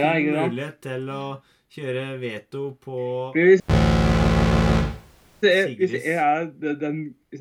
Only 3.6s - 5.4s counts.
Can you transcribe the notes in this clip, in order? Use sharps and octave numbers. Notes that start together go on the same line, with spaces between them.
A1 D2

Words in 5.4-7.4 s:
jeg, hvis Sigrids jeg, er den- hvis